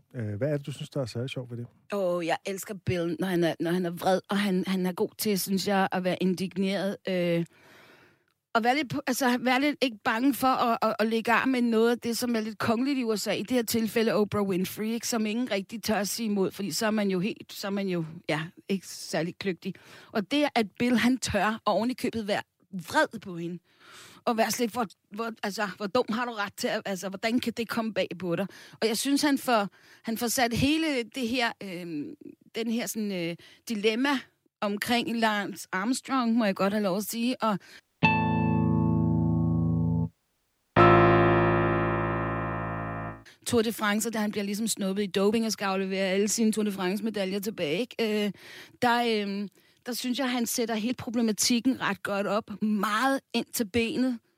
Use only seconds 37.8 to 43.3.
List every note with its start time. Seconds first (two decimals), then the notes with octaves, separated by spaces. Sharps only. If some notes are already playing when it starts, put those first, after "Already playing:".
38.03 E2 A2 A5
40.76 A1 F4 E6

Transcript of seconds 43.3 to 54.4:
Tour de France, da han bliver ligesom snuppet i doping og skal aflevere alle sine Tour de France-medaljer tilbage, ikke? Øh, der, øh, der synes jeg, han sætter hele problematikken ret godt op. Meget ind til benet.